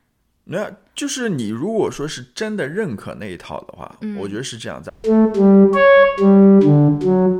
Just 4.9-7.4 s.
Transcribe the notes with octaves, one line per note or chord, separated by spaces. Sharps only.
A3
G3
C#5
G3
D3
F#3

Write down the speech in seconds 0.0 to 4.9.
那就是你如果说是真的认可那一套的话，嗯我觉得是这样子。